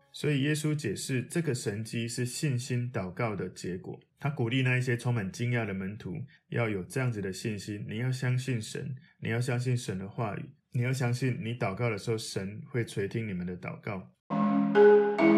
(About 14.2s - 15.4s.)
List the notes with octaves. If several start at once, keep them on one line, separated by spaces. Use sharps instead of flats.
E3 G#3 C#4
G#4 G#5
E3 G#3 C#4 E4 E5